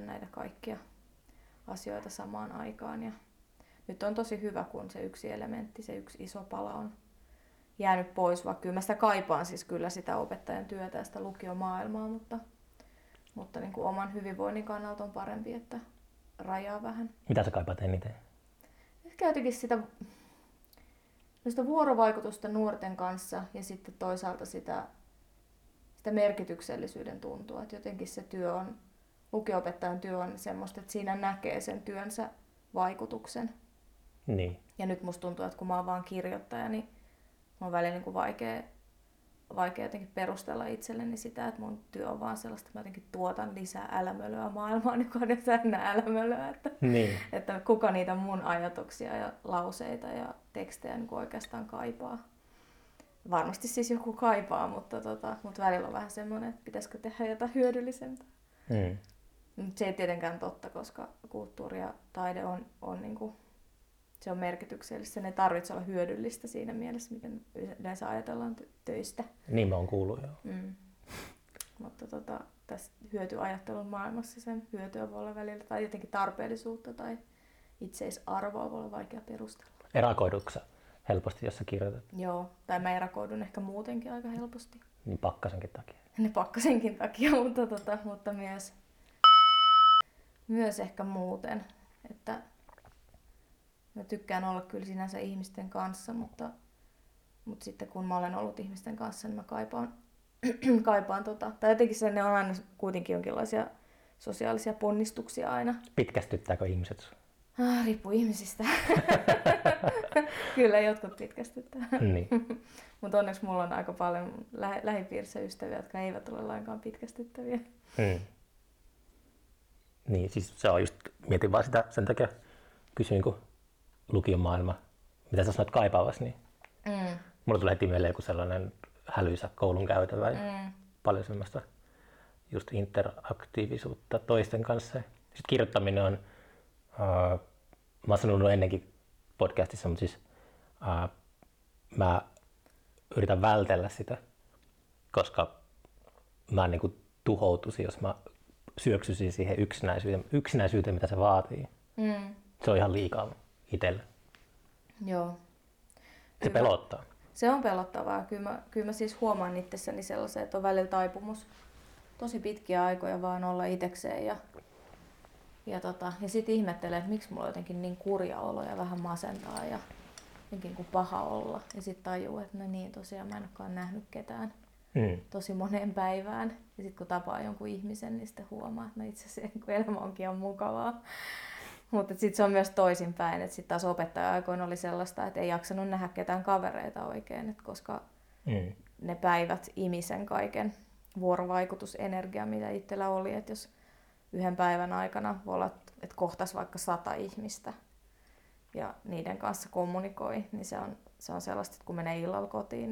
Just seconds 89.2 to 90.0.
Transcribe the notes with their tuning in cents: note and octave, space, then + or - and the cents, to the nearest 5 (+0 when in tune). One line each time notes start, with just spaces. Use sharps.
E6 -25